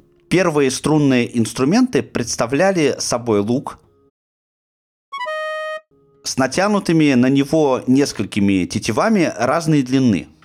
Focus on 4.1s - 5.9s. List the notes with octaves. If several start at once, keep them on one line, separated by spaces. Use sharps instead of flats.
C#6
B5
D#5